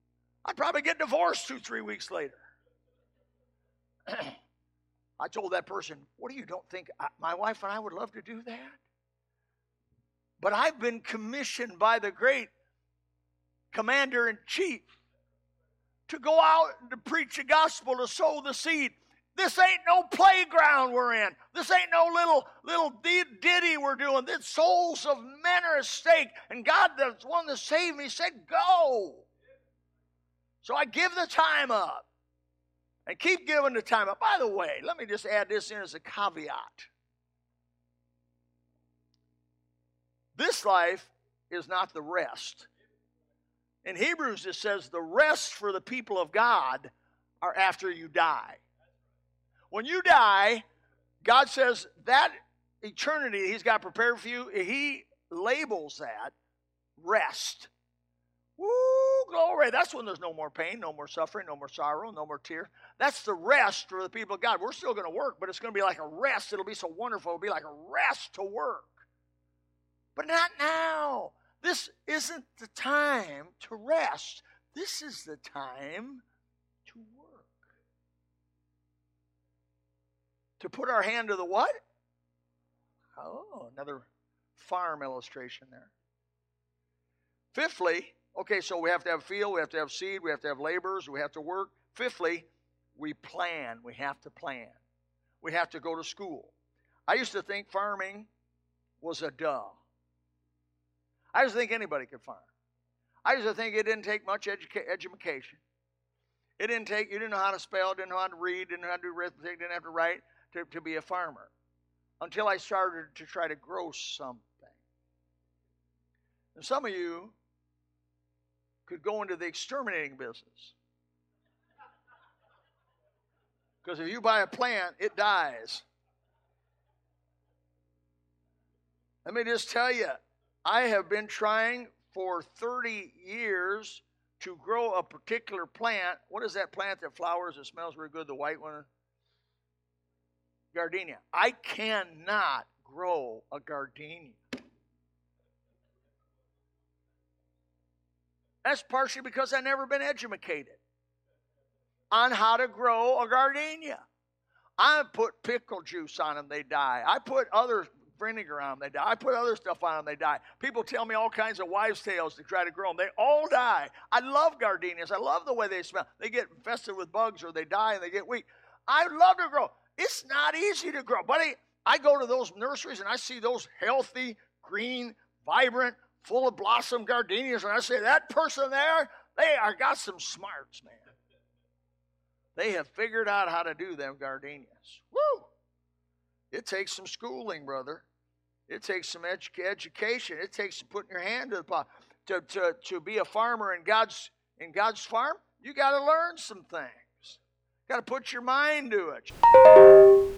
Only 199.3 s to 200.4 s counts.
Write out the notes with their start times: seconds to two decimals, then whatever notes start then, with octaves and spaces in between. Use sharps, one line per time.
199.43 A#5
199.54 C5
199.65 D#5
199.76 G4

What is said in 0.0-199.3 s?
I'd probably get divorced two, three weeks later. I told that person, What do you don't think? I, my wife and I would love to do that? But I've been commissioned by the great commander in chief to go out and to preach the gospel, to sow the seed. This ain't no playground we're in. This ain't no little little ditty we're doing. The souls of men are at stake, and God, the one that saved me, said, "Go." So I give the time up. And keep giving the time. By the way, let me just add this in as a caveat. This life is not the rest. In Hebrews, it says the rest for the people of God are after you die. When you die, God says that eternity He's got prepared for you, He labels that rest. Woo, glory. That's when there's no more pain, no more suffering, no more sorrow, no more tears. That's the rest for the people of God. We're still going to work, but it's going to be like a rest. It'll be so wonderful. It'll be like a rest to work. But not now. This isn't the time to rest. This is the time to work. To put our hand to the what? Oh, another farm illustration there. Fifthly, Okay, so we have to have field, we have to have seed, we have to have laborers, we have to work. Fifthly, we plan. We have to plan. We have to go to school. I used to think farming was a duh. I used to think anybody could farm. I used to think it didn't take much educa- education. It didn't take, you didn't know how to spell, didn't know how to read, didn't know how to do arithmetic, didn't have to write to, to be a farmer. Until I started to try to grow something. And some of you could go into the exterminating business. Because if you buy a plant, it dies. Let me just tell you, I have been trying for 30 years to grow a particular plant. What is that plant that flowers that smells really good, the white one? Gardenia. I cannot grow a gardenia. That's partially because I've never been educated on how to grow a gardenia. I put pickle juice on them, they die. I put other vinegar on them, they die. I put other stuff on them, they die. People tell me all kinds of wives' tales to try to grow them. They all die. I love gardenias. I love the way they smell. They get infested with bugs or they die and they get weak. I love to grow. It's not easy to grow. Buddy, I go to those nurseries and I see those healthy, green, vibrant, full of blossom gardenias, and I say, that person there, they are got some smarts, man. They have figured out how to do them gardenias. Woo! It takes some schooling, brother. It takes some edu- education. It takes some putting your hand to the pot. To, to, to be a farmer in God's in God's farm, you got to learn some things. You Got to put your mind to it.